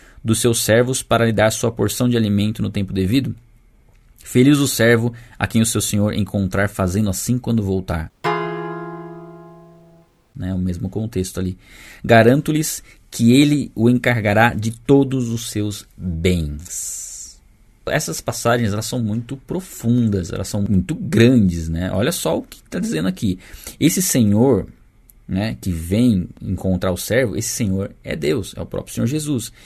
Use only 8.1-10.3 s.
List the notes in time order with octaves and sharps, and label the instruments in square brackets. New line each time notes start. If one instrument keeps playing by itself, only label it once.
[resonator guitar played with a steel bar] E3 F4 G#4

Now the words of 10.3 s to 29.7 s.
Né? O mesmo contexto ali. Garanto-lhes que ele o encarregará de todos os seus bens essas passagens elas são muito profundas, elas são muito grandes, né? Olha só o que está dizendo aqui. Esse Senhor, né, que vem encontrar o servo, esse Senhor é Deus, é o próprio Senhor Jesus,